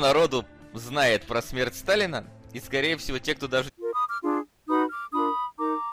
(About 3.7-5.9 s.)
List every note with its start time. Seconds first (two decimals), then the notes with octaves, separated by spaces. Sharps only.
3.79 F4 A#4
3.93 B5 D#6
4.08 D6 F6
4.22 D4 F4 G#4
4.67 D#4 F#4 B4 B5 D#6
4.90 D6 F6
5.12 D4 F4 A#4 B5 D#6
5.57 D#4 A#4 A#5 D6